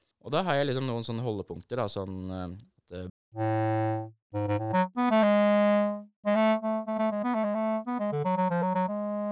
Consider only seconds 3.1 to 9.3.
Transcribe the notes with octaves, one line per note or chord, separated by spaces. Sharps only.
A2
G#2
G#2
A2
F#3
B3
A3
G#3
G#3
A3
A3
A3
A3
G#3
B3
A3
G#3
A3
B3
G#3
D3
F#3
F#3
F3
F#3
F#3
G#3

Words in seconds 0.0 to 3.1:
Og da har jeg liksom noen sånne holdepunkter, da, sånn at